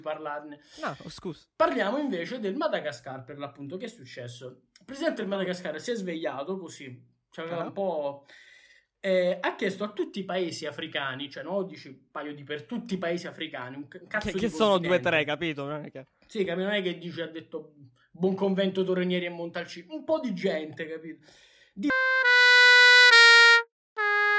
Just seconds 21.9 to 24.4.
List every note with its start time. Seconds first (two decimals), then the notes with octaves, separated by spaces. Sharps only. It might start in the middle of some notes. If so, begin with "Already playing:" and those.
Already playing: C5
22.24 B4
23.11 A#4
23.99 G#4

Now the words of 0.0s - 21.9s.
parlarne. No, scusa. Parliamo invece del Madagascar, per l'appunto, che è successo? Il presidente del Madagascar si è svegliato così, cioè aveva Ah. un po'... eh, ha chiesto a tutti i paesi africani, cioè no, dici un paio di per tutti i paesi africani, un c- cazzo Che, di che sono due o tre, capito? Non è che- Sì, capito? Non è che dice, ha detto buon convento Torrenieri e Montalcini, un po' di gente, capito? Di